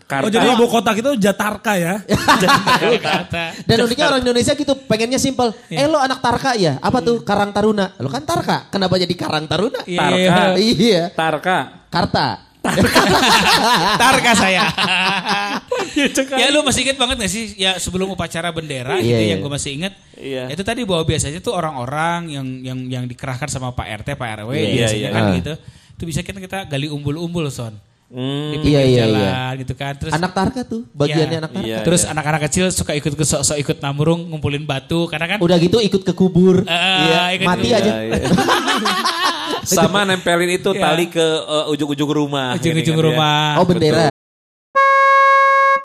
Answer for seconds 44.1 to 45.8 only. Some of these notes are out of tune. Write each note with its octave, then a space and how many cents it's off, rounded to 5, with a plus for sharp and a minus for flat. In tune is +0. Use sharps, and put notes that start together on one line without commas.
C#5 -25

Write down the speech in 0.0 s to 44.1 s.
Karta. Oh jadi ibu kota kita Jatarka ya. Kata. Dan uniknya orang Indonesia gitu pengennya simpel. Eh lo anak Tarka ya? Apa tuh Karang Taruna? Lo kan Tarka. Kenapa jadi Karang Taruna? Iya, Tarka. Iya. Tarka. Karta. Tarka saya. ya lu masih inget banget gak sih ya sebelum upacara bendera Iya, gitu iya. yang gue masih inget. Iya. Itu tadi bahwa biasanya tuh orang-orang yang yang yang dikerahkan sama Pak RT, Pak RW Iya, biasanya iya, kan iya. gitu. Itu bisa kita kita gali umbul-umbul son. Hmm. Pinggir Iya, iya, jalan gitu kan. Terus Anak Tarka tuh. Bagiannya Iya. anak Tarka. Iya. Terus anak-anak kecil suka ikut ke sok-sok ikut namurung ngumpulin batu karena kan Udah gitu ikut ke kubur. Eh, ikut Mati kubur. aja. Iya, iya. sama nempelin itu Iya. tali ke eh, ujung-ujung rumah. Ujung-ujung kan, ya. rumah. Oh, bendera.